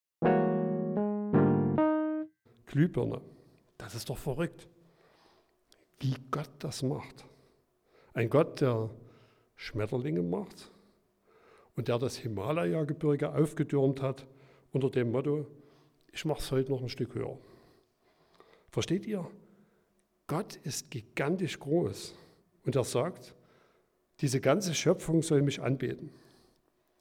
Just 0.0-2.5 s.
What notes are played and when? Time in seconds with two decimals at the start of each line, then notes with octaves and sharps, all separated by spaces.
0.22 E3 G3 G#3 A#3 F#4 C#5
0.96 G#3
1.33 G#2 D3 G3 A3 A#3 F4
1.78 D#4